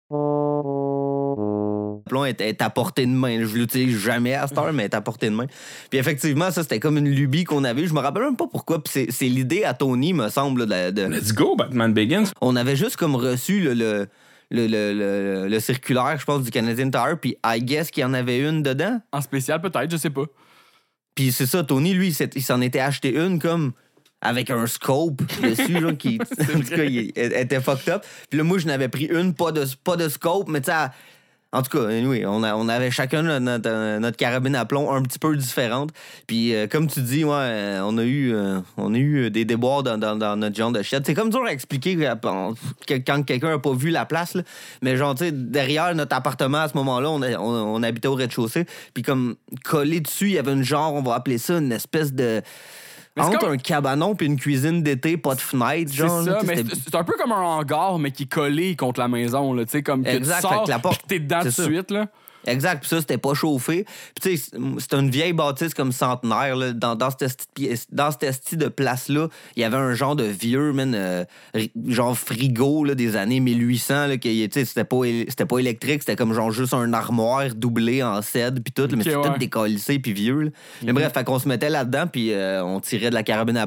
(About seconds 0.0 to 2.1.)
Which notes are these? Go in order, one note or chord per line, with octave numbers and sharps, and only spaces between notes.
D3
C#3
G#2